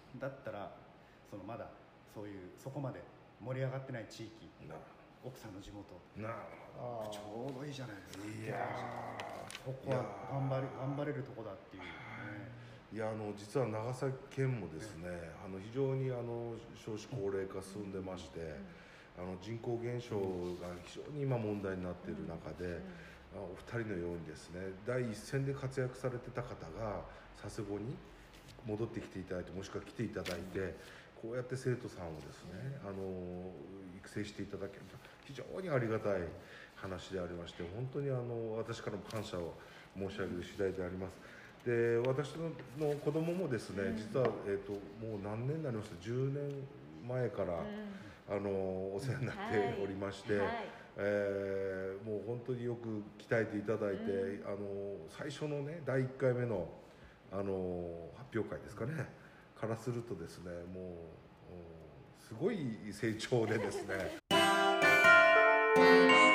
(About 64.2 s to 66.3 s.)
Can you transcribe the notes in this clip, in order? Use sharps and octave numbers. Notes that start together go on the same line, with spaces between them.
G3 E4 F4 G4 F#7
G#2 D4 F4 F#6 A6 D7
E5 C6 F6 A#6
A4
F3 F#3 C4
G#2 F3 D#4 C6 C#7 F7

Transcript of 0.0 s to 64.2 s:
だったらそのまだそういうそこまで盛り上がってない地域奥さんの地元。なちょうどいいじゃないですか。いやここは頑張れ頑張れるとこだっていう、ね、いやあの実は長崎県もですね、あの非常にあの少子高齢化進んでまして、あの人口減少が非常に今問題になっている中で、あお二人のようにですね第一線で活躍されてた方が佐世保に戻ってきていただいてもしくは来ていただいてこうやって生徒さんをですねあの育成していただけると非常にありがたい話でありまして本当にあの私からも感謝を申し上げる次第であります。で私のの子供もですね、実は、えー、ともう何年になりました？10年 前から、あのお世話になっておりまして、はい。はい えーもう本当によく鍛えていただいて、あの最初のね第1回目の あの発表会ですかねからするとですねもううんすごい成長でですね